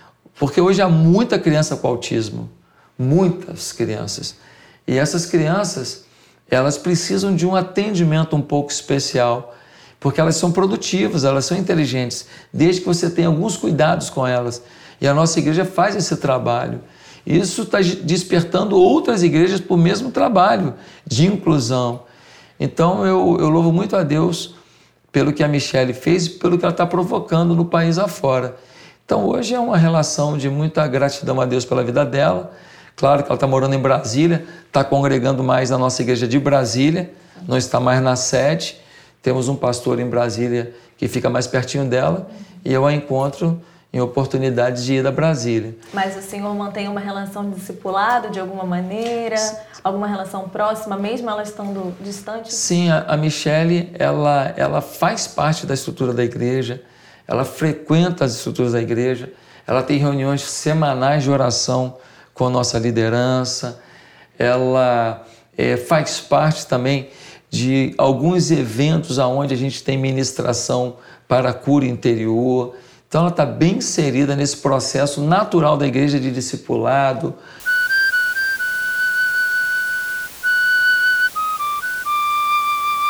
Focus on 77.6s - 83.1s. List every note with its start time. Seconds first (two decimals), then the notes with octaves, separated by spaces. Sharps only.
77.66 F#6
77.89 G6
78.12 F#6
78.35 G6
78.59 F#6
80.44 F#6
81.35 D#6
81.59 D6
81.82 F#6
82.05 D6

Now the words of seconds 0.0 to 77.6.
Porque hoje há muita criança com autismo, muitas crianças. E essas crianças, elas precisam de um atendimento um pouco especial, porque elas são produtivas, elas são inteligentes, desde que você tenha alguns cuidados com elas. E a nossa igreja faz esse trabalho. Isso está despertando outras igrejas para o mesmo trabalho de inclusão. Então eu, eu louvo muito a Deus pelo que a Michelle fez e pelo que ela está provocando no país afora. Então hoje é uma relação de muita gratidão a Deus pela vida dela. Claro que ela está morando em Brasília, está congregando mais na nossa igreja de Brasília, não está mais na sede. Temos um pastor em Brasília que fica mais pertinho dela e eu a encontro em oportunidades de ir a Brasília. Mas o senhor mantém uma relação de discipulado de alguma maneira, alguma relação próxima, mesmo ela estando distante? Sim, a, a Michele, ela, ela faz parte da estrutura da igreja, ela frequenta as estruturas da igreja, ela tem reuniões semanais de oração com a nossa liderança, ela é, faz parte também de alguns eventos aonde a gente tem ministração para a cura interior, Então ela está bem inserida nesse processo natural da igreja de discipulado,